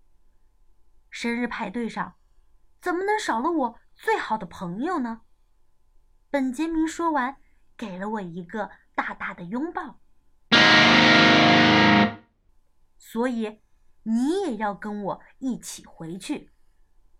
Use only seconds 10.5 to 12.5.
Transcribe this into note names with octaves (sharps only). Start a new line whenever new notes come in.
G#2 A#3